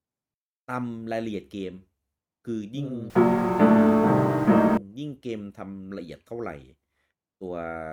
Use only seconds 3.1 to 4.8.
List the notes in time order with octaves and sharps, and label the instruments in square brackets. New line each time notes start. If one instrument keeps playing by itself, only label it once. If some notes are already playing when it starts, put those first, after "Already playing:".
[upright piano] A#1 A#2 F#3
A#1 A2 A3 D4
C2 C3 D#3
A#1 A2 F#3 A#3 D#4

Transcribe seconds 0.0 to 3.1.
ตามรายละเอียดเกมคือยิ่ง